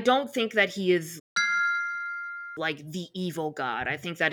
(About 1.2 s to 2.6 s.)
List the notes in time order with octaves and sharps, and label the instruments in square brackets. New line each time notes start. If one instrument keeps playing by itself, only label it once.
[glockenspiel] F6 G#6 C7